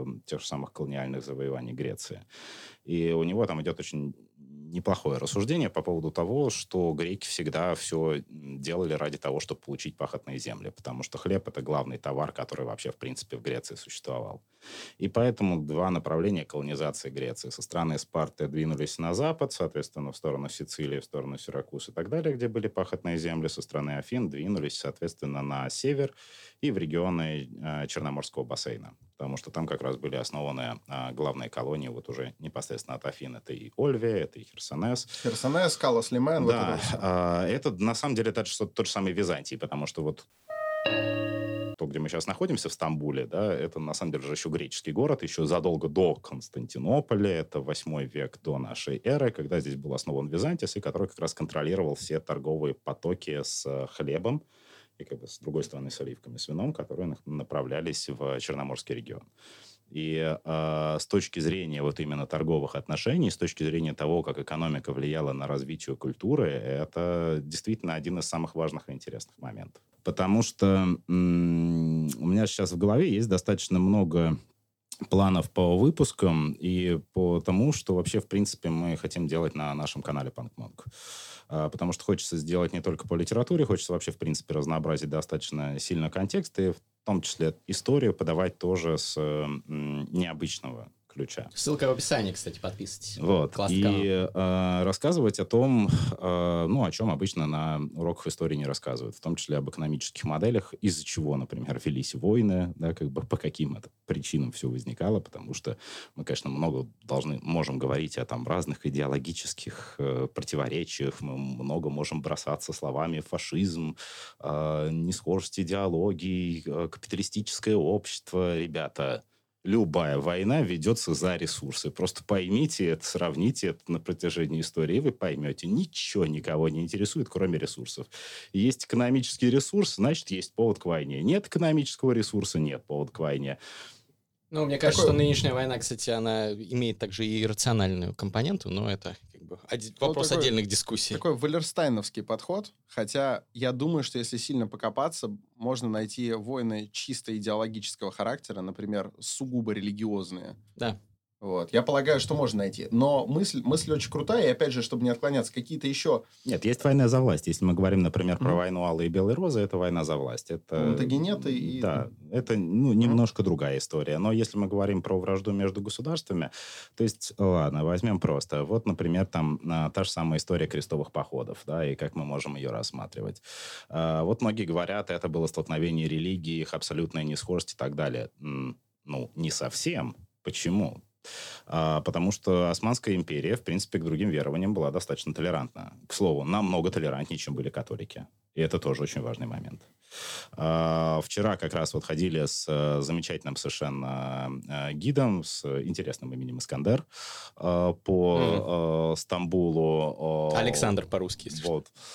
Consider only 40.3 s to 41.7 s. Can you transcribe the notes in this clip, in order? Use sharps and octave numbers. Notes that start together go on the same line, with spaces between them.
D#5 E5
A2 D4 E4 C#5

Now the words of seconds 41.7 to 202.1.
то, где мы сейчас находимся, в Стамбуле, да, это на самом деле же еще греческий город, еще задолго до Константинополя, это 8 век до нашей эры, когда здесь был основан Византис, и который как раз контролировал все торговые потоки с э, хлебом, и как бы с другой стороны с оливками, с вином, которые направлялись в Черноморский регион. И э, с точки зрения вот именно торговых отношений, с точки зрения того, как экономика влияла на развитие культуры, это действительно один из самых важных и интересных моментов. Потому что м- у меня сейчас в голове есть достаточно много планов по выпускам и по тому, что вообще, в принципе, мы хотим делать на нашем канале Панкмонг. А, потому что хочется сделать не только по литературе, хочется вообще, в принципе, разнообразить достаточно сильно контекст и том числе историю подавать тоже с необычного ключа. Ссылка в описании, кстати, подписывайтесь. Вот. Классный и э, рассказывать о том, э, ну, о чем обычно на уроках истории не рассказывают, в том числе об экономических моделях, из-за чего, например, велись войны, да, как бы по каким это причинам все возникало, потому что мы, конечно, много должны, можем говорить о там разных идеологических э, противоречиях, мы много можем бросаться словами фашизм, э, несхожесть идеологий, э, капиталистическое общество, ребята, любая война ведется за ресурсы. Просто поймите это, сравните это на протяжении истории, и вы поймете, ничего никого не интересует, кроме ресурсов. Есть экономический ресурс, значит, есть повод к войне. Нет экономического ресурса, нет повода к войне. Ну, мне кажется, Такой... что нынешняя война, кстати, она имеет также и рациональную компоненту, но это как бы один, ну, вопрос такой, отдельных дискуссий. Такой валерстайновский подход, хотя я думаю, что если сильно покопаться, можно найти войны чисто идеологического характера, например, сугубо религиозные. Да. Вот. Я полагаю, что можно найти. Но мысль, мысль очень крутая, и опять же, чтобы не отклоняться, какие-то еще... Нет, есть война за власть. Если мы говорим, например, про войну Аллы и Белой Розы, это война за власть. Это... Монтагенеты и... Да, это ну, немножко mm-hmm. другая история. Но если мы говорим про вражду между государствами, то есть, ладно, возьмем просто. Вот, например, там а, та же самая история крестовых походов, да, и как мы можем ее рассматривать. А, вот многие говорят, это было столкновение религии, их абсолютная несхожесть и так далее. Ну, не совсем. Почему? А, потому что Османская империя, в принципе, к другим верованиям была достаточно толерантна. К слову, намного толерантнее, чем были католики. И это тоже очень важный момент. А, вчера как раз вот ходили с э, замечательным совершенно э, гидом, с интересным именем Искандер э, по mm. Стамбулу. Александр по-русски. Вот.